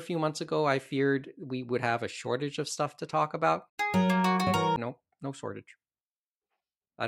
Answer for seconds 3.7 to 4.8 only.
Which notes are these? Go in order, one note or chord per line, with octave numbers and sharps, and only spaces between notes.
G#4
F#3 A#4
A#3
F#4
F#4
F#3
E3 A#4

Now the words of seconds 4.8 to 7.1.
No, no shortage. I